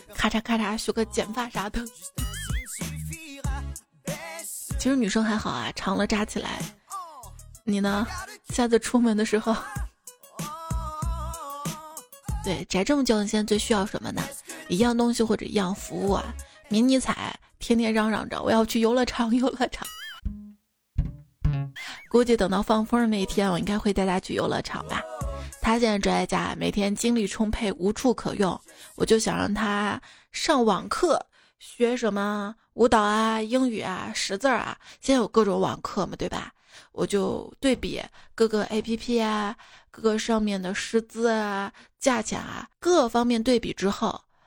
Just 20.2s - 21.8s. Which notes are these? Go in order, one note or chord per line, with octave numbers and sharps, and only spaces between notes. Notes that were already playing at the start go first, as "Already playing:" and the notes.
G#3
C#3
D3
D3
C#3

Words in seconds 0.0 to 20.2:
咔嚓咔嚓，学个剪发啥的。其实女生还好啊，长了扎起来。你呢？下次出门的时候，对，宅这么久，你现在最需要什么呢？一样东西或者一样服务啊，迷你彩天天嚷嚷着我要去游乐场，游乐场。